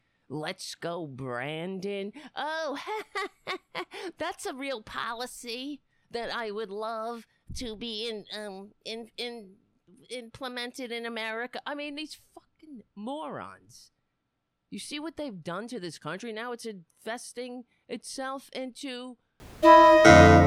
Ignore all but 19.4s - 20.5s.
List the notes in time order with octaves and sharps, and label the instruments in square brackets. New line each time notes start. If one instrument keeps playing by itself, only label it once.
[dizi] E4 [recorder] D#5
[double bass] F2 D3 [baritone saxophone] A2 [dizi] F5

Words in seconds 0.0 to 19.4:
Let's go, Brandon. Oh, that's a real policy that I would love to be in um in in implemented in America. I mean, these fucking morons. You see what they've done to this country? Now it's investing itself into